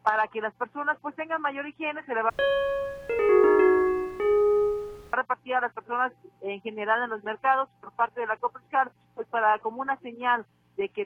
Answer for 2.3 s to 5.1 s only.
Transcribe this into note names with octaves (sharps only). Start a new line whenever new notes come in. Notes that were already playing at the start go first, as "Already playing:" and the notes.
C#5
A#4
G#4
F#4
D#4
F#4
G#4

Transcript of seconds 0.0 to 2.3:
para que las personas pues tengan mayor higiene, se le va